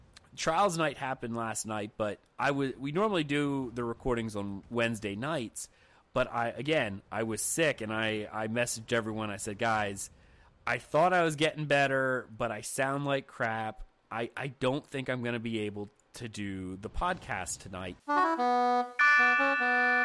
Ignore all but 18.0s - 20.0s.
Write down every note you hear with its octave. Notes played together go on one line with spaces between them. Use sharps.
D4
F#4
E4
B3
D6 F#6 A6 D7
B3
C#4
B3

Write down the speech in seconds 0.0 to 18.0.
Trials night happened last night, but I was we normally do the recordings on Wednesday nights, but I again I was sick and I I messaged everyone. I said, guys, I thought I was getting better, but I sound like crap. I I don't think I'm going to be able to do the podcast tonight.